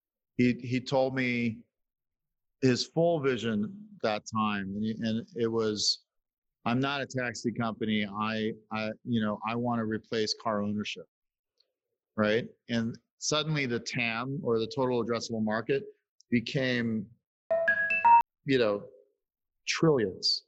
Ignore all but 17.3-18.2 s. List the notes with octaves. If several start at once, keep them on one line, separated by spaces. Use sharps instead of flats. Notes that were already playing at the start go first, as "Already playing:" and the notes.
E5
G#6
E7
A#5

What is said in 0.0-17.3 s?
he he told me his full vision that time. And, and it was i'm not a taxi company. I i you know i want to replace car ownership. Right? And suddenly the tam or the total addressable market became